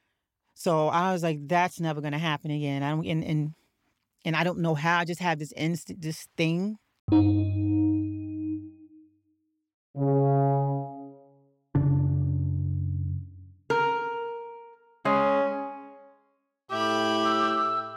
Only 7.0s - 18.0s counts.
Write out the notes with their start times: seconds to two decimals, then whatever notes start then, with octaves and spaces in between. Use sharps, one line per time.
7.08 G2 D#4
9.97 C#3
11.75 F#2 C#3 D4
13.70 A#4
15.05 G#3 C#4
16.71 A2 G4 E5 B5
17.25 E6